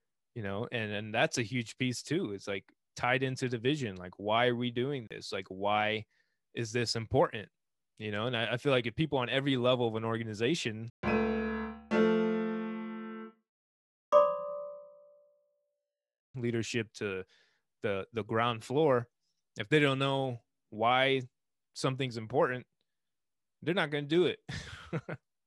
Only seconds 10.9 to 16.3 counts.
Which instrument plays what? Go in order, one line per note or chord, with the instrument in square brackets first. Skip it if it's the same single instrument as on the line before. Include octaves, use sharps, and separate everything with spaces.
[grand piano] C#2 A3 D#7
F3 A3
[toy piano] C5 D5 B5 C6 D6 D#6